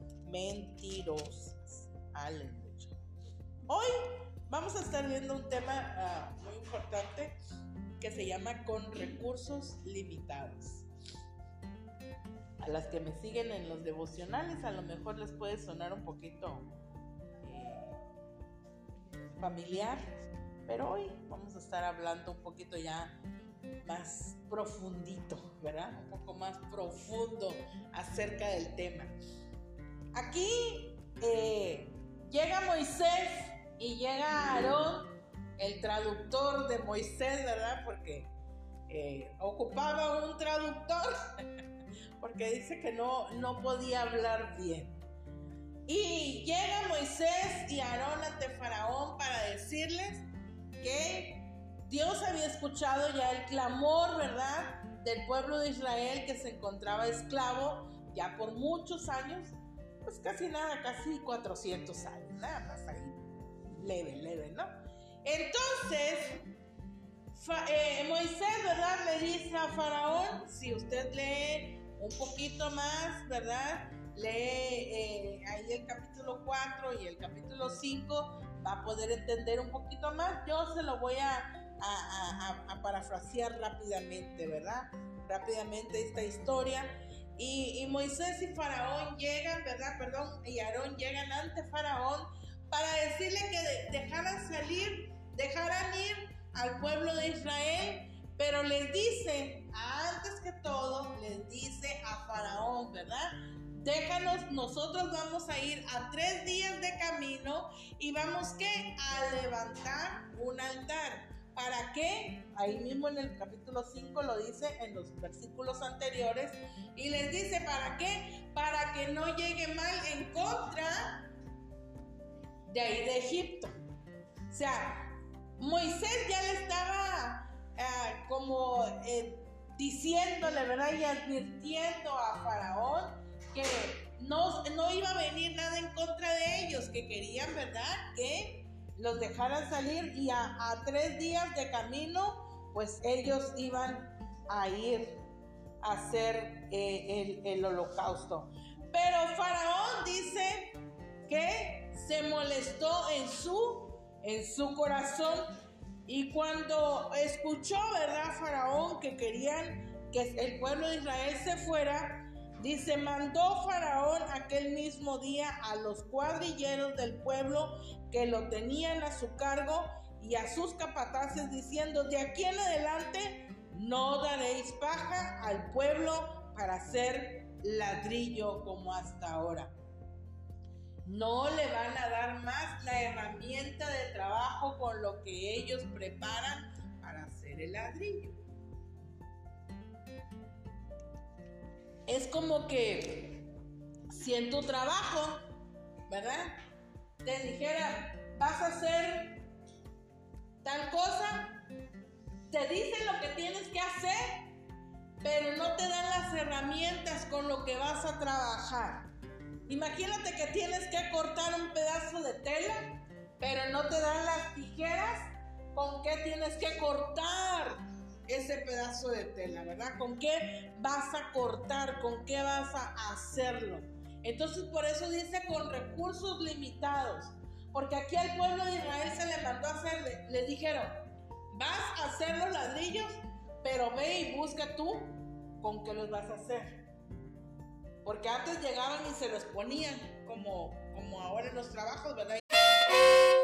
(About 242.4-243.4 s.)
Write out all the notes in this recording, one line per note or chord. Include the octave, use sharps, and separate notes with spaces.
D#5 F5
F#4 C5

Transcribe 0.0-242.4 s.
mentirosas. Aleluya. Hoy vamos a estar viendo un tema ah, muy importante que se llama con recursos limitados a las que me siguen en los devocionales a lo mejor les puede sonar un poquito eh, familiar, pero hoy vamos a estar hablando un poquito ya más profundito, ¿verdad? Un poco más profundo acerca del tema. Aquí eh, llega Moisés y llega Aarón, el traductor de Moisés, ¿verdad? Porque eh, ocupaba un traductor. porque dice que no, no podía hablar bien. Y llega Moisés y Aarón ante Faraón para decirles que Dios había escuchado ya el clamor, ¿verdad?, del pueblo de Israel que se encontraba esclavo ya por muchos años, pues casi nada, casi 400 años, nada más ahí, leve, leve, ¿no? Entonces, eh, Moisés, ¿verdad?, le dice a Faraón, si usted lee un poquito más, ¿verdad? Lee eh, ahí el capítulo 4 y el capítulo 5, va a poder entender un poquito más. Yo se lo voy a, parafrasear rápidamente, ¿verdad? Rápidamente esta historia. Y, Moisés y Faraón llegan, ¿verdad? Perdón, y Aarón llegan ante Faraón para decirle que dejaran salir, dejaran ir al pueblo de Israel pero les dice, antes que todo, les dice a Faraón, ¿verdad? Déjanos, nosotros vamos a ir a tres días de camino y vamos que a levantar un altar. ¿Para qué? Ahí mismo en el capítulo 5 lo dice en los versículos anteriores. Y les dice, ¿para qué? Para que no llegue mal en contra de ahí de Egipto. O sea, Moisés ya le estaba Ah, como eh, diciéndole, ¿verdad? Y advirtiendo a Faraón que no, no iba a venir nada en contra de ellos, que querían, ¿verdad? Que los dejaran salir y a, tres días de camino, pues ellos iban a ir a hacer eh, el, el holocausto. Pero Faraón dice que se molestó en su, en su corazón y cuando escuchó, ¿verdad, Faraón, que querían que el pueblo de Israel se fuera, dice, mandó Faraón aquel mismo día a los cuadrilleros del pueblo que lo tenían a su cargo y a sus capataces diciendo, de aquí en adelante no daréis paja al pueblo para hacer ladrillo como hasta ahora no le van a dar más la herramienta de trabajo con lo que ellos preparan para hacer el ladrillo. Es como que si en tu trabajo, ¿verdad? Te dijera, vas a hacer tal cosa, te dicen lo que tienes que hacer, pero no te dan las herramientas con lo que vas a trabajar. Imagínate que tienes que cortar un pedazo de tela, pero no te dan las tijeras con qué tienes que cortar. ese pedazo de tela, ¿verdad? ¿Con qué vas a cortar? ¿Con qué vas a hacerlo? Entonces por eso dice con recursos limitados. Porque aquí al pueblo de Israel se le mandó a hacer, les dijeron, vas a hacer los ladrillos, pero ve y busca tú con qué los vas a hacer. Porque antes llegaban y se los ponían, como, como ahora en los trabajos, ¿verdad?